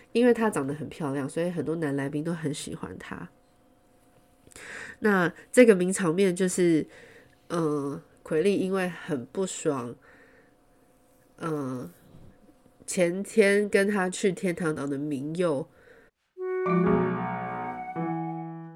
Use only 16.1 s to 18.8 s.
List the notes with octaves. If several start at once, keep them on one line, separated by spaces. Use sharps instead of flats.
F#4
F3 G#3 F4 D6
B1 G#4
F#5
E3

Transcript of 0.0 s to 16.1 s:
因为她长得很漂亮，所以很多男来宾都很喜欢她。那这个名场面就是，嗯、奎利因为很不爽，嗯、前天跟他去天堂岛的明佑